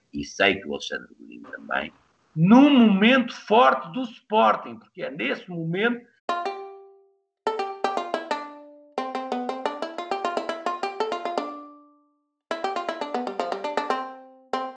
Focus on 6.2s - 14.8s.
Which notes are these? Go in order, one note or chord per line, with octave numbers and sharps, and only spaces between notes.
F4
G4
A4
G4
G4
F4
E4
D4
C4
C4
B3
C4
D4
E4
F4
G4
F4
E4
E4
F4
G4
A4
F4
F4
D4
E4
G4
F4
E4
D4
B3
G3
F3
G3
D4
D4
C4
C4